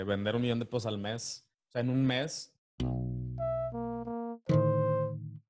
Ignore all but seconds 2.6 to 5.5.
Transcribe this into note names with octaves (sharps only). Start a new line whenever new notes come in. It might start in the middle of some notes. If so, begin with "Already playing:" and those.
B1
E5
A#3
A#3
A2 D3 D#3 C5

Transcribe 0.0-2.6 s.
vender un millón de pesos al mes, o sea, en un mes,